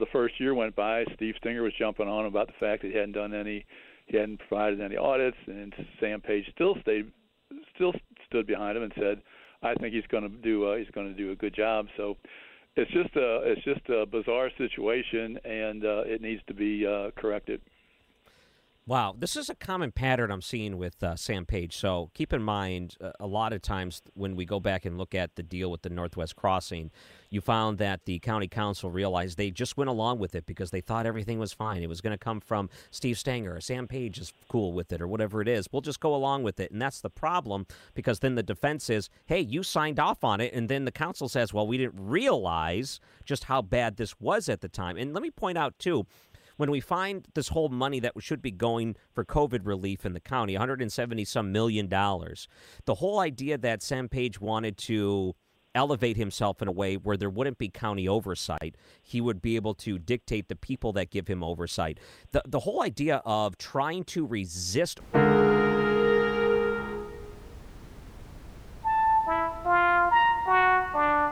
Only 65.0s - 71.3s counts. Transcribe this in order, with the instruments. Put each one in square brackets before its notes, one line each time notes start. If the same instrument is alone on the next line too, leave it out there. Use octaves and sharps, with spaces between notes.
[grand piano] C#2 D3 [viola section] G#4 [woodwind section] A#4
[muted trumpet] A5
E4
F4
A#5
F#4
D4